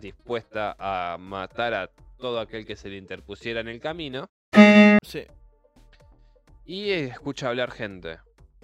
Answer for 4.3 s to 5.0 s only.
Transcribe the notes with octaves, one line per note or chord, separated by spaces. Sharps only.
G#3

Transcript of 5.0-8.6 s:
Sí. Y escucha hablar gente.